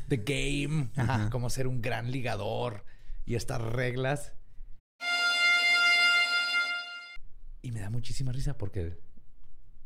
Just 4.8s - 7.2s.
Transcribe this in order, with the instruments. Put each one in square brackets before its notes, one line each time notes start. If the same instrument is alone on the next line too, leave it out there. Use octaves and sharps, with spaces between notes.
[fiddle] F5 F6